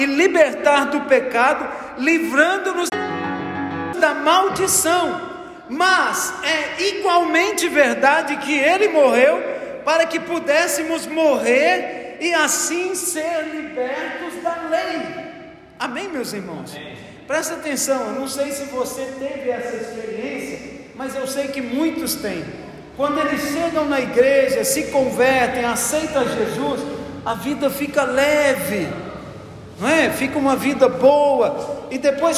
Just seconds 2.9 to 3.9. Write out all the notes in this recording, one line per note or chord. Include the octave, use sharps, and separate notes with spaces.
F#2 F#4 G#4
E3
F#2
C#3
F#2
E3